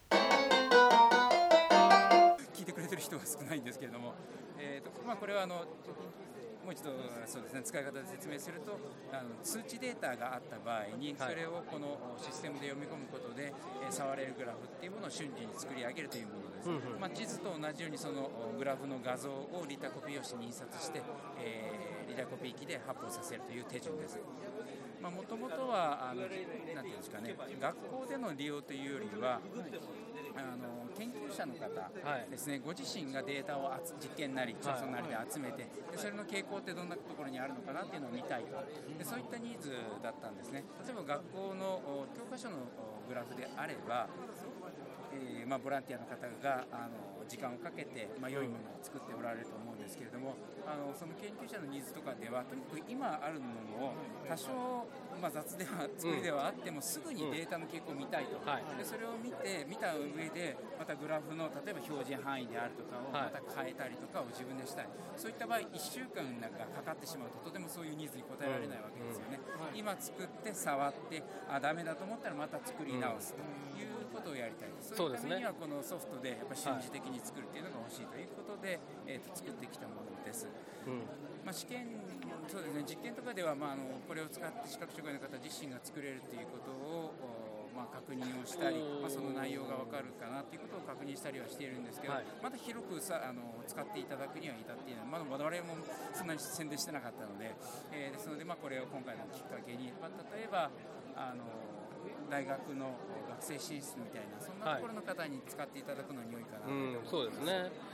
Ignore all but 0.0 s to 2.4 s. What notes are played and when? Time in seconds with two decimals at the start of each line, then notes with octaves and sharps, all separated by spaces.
0.11 E3 A3 C4 C#5
0.31 C#4 C#5
0.51 C4 C5
0.71 B3 B4
0.91 A#3 A#4
1.11 B3 B4
1.31 F4 F5
1.51 E4 E5
1.70 G3 A#3 D#4 F4 F5
1.90 G4 G5
2.11 F4 F5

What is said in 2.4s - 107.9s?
聞いてくれてる人は少ないんですけれども、えーとまあ、これはあのもう一度そうですね使い方で説明するとあの数値データがあった場合にそれをこのシステムで読み込むことで、えー触れるグラフっていうものを瞬時に作り上げるというものです、うんうん。まあ、地図と同じようにそのグラフの画像をリタコピー用紙に印刷して、えーリタコピー機で発表させるという手順です。もともとはあのなんていうんですかね学校での利用というよりはあの研究者の方はい。ですね、ご自身がデータを集実験なり調査なりで集めて、でそれの傾向ってどんなところにあるのかなっていうのを見たいと。でそういったニーズだったんですね。例えば学校のお教科書のおグラフであれば、えーまあ、ボランティアの方があの時間をかけて、まあ、良いものを作っておられると思うんですけれどもあのその研究者のニーズとかではとにかく今あるものを多少、まあ、雑では作りではあっても、すぐにデータの傾向を見たいと、はい。でそれを見て見た上でまたグラフの例えば表示範囲であるとかをはい。また変えたりとかを自分でしたい、そういった場合1週間なんかかかってしまうととてもそういうニーズに応えられないわけですよね、今作って触ってあダメだと思ったらまた作り直すということをやりたい。です、そういうためにはこのソフトでやっぱ瞬時的に作るっていうのが欲しいということで、えー、と作ってきたものです。うん。まあ、試験そうですね。実験とかでは、まあ、あのこれを使って視覚障害の方自身が作れるということを、おまあ、確認をしたり、まあ、その内容が分かるかなということを確認したりはしているんですけど、はい。まだ広くさあの使っていただくには至っていない、まだ我々もそんなに宣伝してなかったので、えーですので、まあ、これを今回のきっかけに、まあ、例えばあの大学の学生進出みたいなそんなところの方に使っていただくのに良いかなとうん、そうですね、